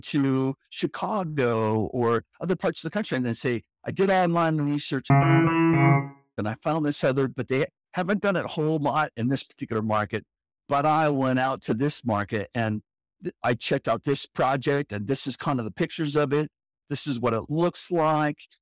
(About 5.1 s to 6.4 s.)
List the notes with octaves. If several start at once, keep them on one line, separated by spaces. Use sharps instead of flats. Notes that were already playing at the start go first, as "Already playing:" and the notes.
Already playing: C#3
E3
E3
C#3